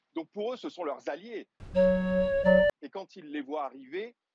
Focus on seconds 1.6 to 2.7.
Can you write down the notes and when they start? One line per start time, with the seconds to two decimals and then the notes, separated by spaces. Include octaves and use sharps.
1.74 F#3 C#5
2.44 F#3 D5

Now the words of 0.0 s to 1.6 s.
Donc pour eux, ce sont leurs alliés.